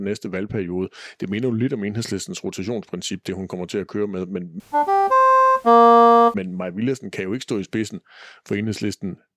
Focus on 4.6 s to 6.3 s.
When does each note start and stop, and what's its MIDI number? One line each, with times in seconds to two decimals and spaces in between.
4.73 4.82 62
4.87 5.06 67
5.10 5.55 72
5.65 6.28 58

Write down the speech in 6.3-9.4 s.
men Maja Villersen kan jo ikke stå i spidsen for enhedslisten